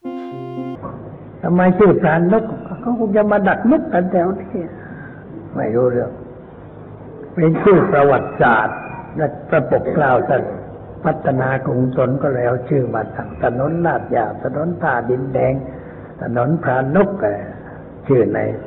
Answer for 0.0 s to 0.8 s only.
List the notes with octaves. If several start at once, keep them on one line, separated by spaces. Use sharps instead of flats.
C4 F4
C3
C4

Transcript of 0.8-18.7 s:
ทำไมชื่อปราณนกเขาคงจะมาดักนกกันแถวนี้ไม่รู้เรื่องเป็นชื่อประวัติศาสตร์และประปกกล้าท่านพัฒนากรุงศนก็เลยเอาชื่อมาตั้งถนนลาดยาถนนท่าดินแดงถนนพรานกชื่อใน